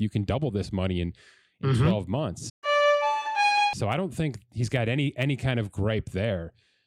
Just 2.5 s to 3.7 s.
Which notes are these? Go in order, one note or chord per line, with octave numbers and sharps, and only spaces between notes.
D5
A5
G#5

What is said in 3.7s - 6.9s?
So I don't think he's got any any kind of gripe there.